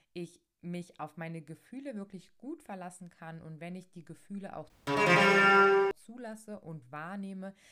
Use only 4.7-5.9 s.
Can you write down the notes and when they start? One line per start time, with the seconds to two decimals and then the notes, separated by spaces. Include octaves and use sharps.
4.87 C#3
4.97 G#3
5.06 F3
5.16 G3